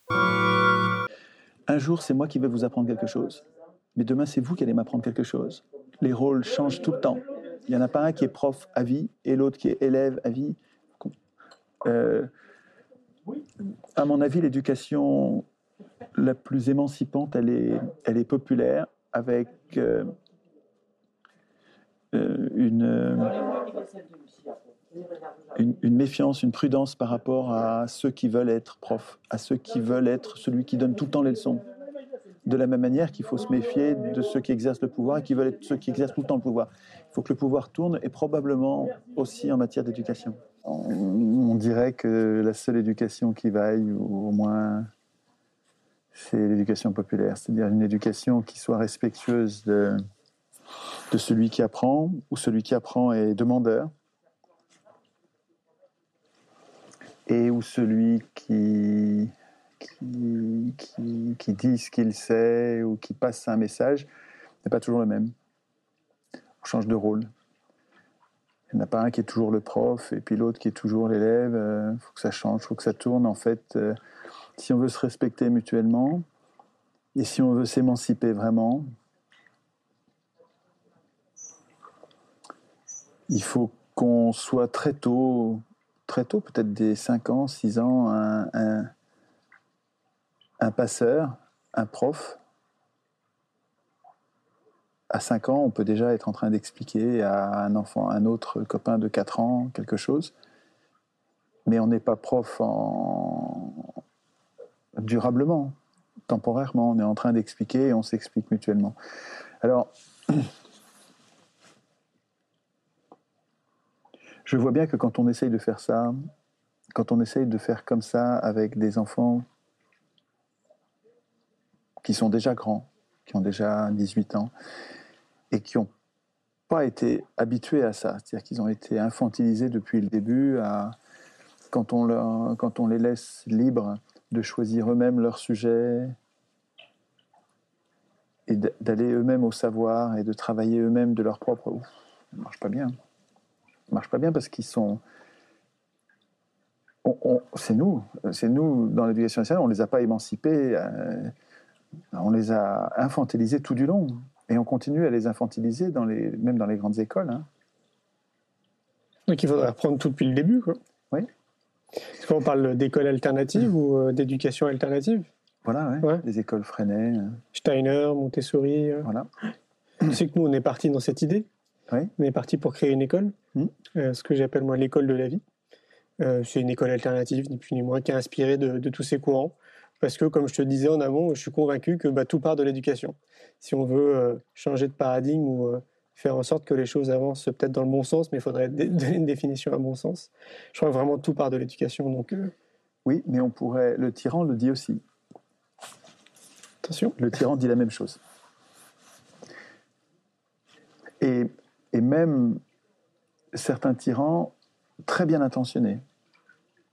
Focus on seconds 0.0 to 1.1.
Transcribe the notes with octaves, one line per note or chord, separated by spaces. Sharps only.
A2 F#3 B4 C#6 D6 F6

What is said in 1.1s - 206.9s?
Un jour, c'est moi qui vais vous apprendre quelque chose. Mais demain, c'est vous qui allez m'apprendre quelque chose. Les rôles changent tout le temps. Il n'y en a pas un qui est prof à vie et l'autre qui est élève à vie. Euh, à mon avis, l'éducation la plus émancipante, elle est, elle est populaire, avec euh, euh, une, une, méfiance, une prudence par rapport à ceux qui veulent être profs, à ceux qui veulent être celui qui donne tout le temps les leçons. De la même manière qu'il faut se méfier de ceux qui exercent le pouvoir et qui veulent être ceux qui exercent tout le temps le pouvoir. Il faut que le pouvoir tourne et probablement aussi en matière d'éducation. On, on dirait que la seule éducation qui vaille, ou au moins c'est l'éducation populaire, c'est-à-dire une éducation qui soit respectueuse de, de celui qui apprend, ou celui qui apprend est demandeur, et où celui qui, qui, qui, qui dit ce qu'il sait ou qui passe un message n'est pas toujours le même. On change de rôle. Il n'y en a pas un qui est toujours le prof et puis l'autre qui est toujours l'élève. Il faut que ça change, il faut que ça tourne. En fait, euh, si on veut se respecter mutuellement et si on veut s'émanciper vraiment, il faut qu'on soit très tôt, très tôt, peut-être des 5 ans, 6 ans, un, un, passeur, un prof. À 5 ans, on peut déjà être en train d'expliquer à un enfant, un autre copain de 4 ans, quelque chose. Mais on n'est pas prof en... durablement, temporairement. On est en train d'expliquer et on s'explique mutuellement. Alors, je vois bien que quand on essaye de faire ça, quand on essaye de faire comme ça avec des enfants qui sont déjà grands, qui ont déjà 18 ans, et qui n'ont pas été habitués à ça, c'est-à-dire qu'ils ont été infantilisés depuis le début à quand on, leur, quand on les laisse libres de choisir eux-mêmes leur sujet et d'aller eux-mêmes au savoir et de travailler eux-mêmes de leur propre... Ouf, ça ne marche pas bien. Ça ne marche pas bien parce qu'ils sont... C'est nous, c'est nous dans l'éducation nationale, on ne les a pas émancipés, euh, on les a infantilisés tout du long. Et on continue à les infantiliser, dans les, même dans les grandes écoles. Hein. Donc il faudrait reprendre tout depuis le début, quoi. Oui. Est-ce qu'on parle d'école alternative ou euh, d'éducation alternative? Voilà, ouais. Ouais. les écoles Freinet. euh, Steiner, Montessori. euh. Voilà. Tu sais que nous, on est parti dans cette idée. Oui. On est parti pour créer une école, Mm. euh, ce que j'appelle moi l'école de la vie. Euh, c'est une école alternative, ni plus ni moins, qui est inspirée de, de tous ces courants. Parce que, comme je te disais en amont, je suis convaincu que bah, tout part de l'éducation. Si on veut euh, changer de paradigme ou faire en sorte que les choses avancent peut-être dans le bon sens, mais il faudrait donner une définition à bon sens. Je crois que vraiment tout part de l'éducation. Donc, euh, Oui, mais on pourrait. Le tyran le dit aussi. attention. Le tyran dit la même chose. Et, et même certains tyrans très bien intentionnés,